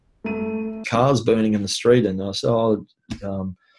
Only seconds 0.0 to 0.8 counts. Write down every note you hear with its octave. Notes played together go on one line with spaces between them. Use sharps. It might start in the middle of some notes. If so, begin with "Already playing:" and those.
A3 D#7